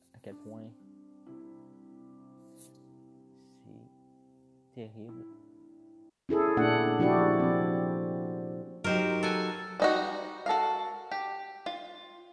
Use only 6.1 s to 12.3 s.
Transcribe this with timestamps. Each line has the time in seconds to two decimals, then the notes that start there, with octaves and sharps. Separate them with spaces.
6.29 C#4 E4 G#4 A4
6.57 A#2 A3 D4 F#5
6.99 F3 D4 E4 F#4 G4 D5
7.40 F3 C4
8.84 F#3 D#4 G4 A#4 C5
9.23 A4 F#5 G#5
9.80 G3 D#4 F#4
10.46 F#4 A4 A#4 F5
11.11 G4
11.66 F4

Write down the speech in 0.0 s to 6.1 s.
à quel point terrible.